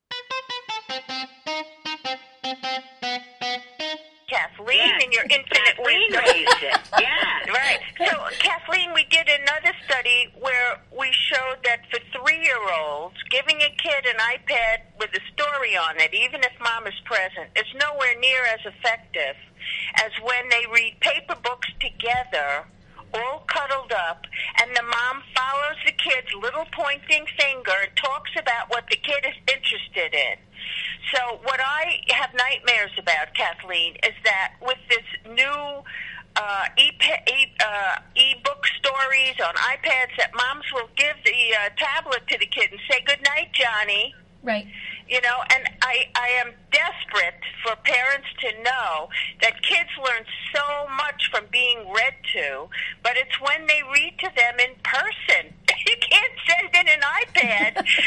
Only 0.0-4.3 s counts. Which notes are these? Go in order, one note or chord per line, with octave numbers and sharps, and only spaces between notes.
B4
C5
B4
A4
C4
C4
D#4
D#4
C4
C4
C4
B3
B3
D#4